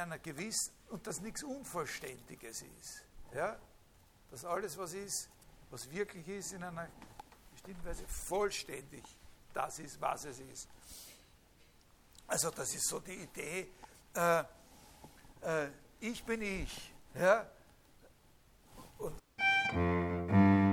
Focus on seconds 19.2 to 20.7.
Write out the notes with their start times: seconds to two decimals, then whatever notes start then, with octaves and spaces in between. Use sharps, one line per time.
19.39 G5
19.73 F2
20.29 G2